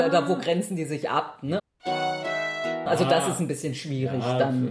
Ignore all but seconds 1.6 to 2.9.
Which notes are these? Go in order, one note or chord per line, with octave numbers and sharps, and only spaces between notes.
D#3 F#3 B3 F#5
G#3 D#4 F#4 E5
E3 B3 F#4 A#4